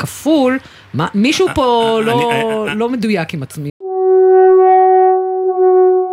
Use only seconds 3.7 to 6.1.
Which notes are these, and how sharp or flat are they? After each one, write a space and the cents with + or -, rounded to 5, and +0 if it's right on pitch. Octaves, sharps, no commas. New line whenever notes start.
F#4 +20
F#4 +0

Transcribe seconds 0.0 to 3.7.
כפול, מה, מישהו פה לא, לא מדויק עם, עצמי,